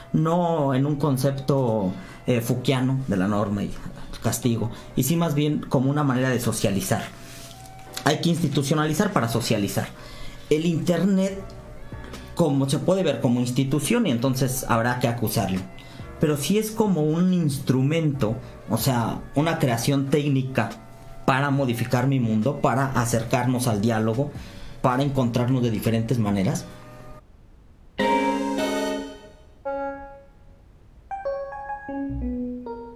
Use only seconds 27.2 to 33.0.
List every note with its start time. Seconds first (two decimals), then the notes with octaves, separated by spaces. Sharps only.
27.99 G#3 C4 C#4 A#4 C5 A#5
28.58 F#4 A4 D#5 F#6
29.65 C#4
31.11 G5
31.25 C#5
31.52 G#5
31.69 G#5
31.89 C#4
32.10 B1
32.22 B3
32.66 A#4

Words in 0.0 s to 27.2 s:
no en un concepto eh, fuquiano de la norma y castigo, y sí más bien como una manera de socializar. Hay que institucionalizar para socializar. El Internet, como se puede ver como institución, y entonces habrá que acusarlo. Pero si es como un instrumento, o sea, una creación técnica para modificar mi mundo, para acercarnos al diálogo, para encontrarnos de diferentes maneras.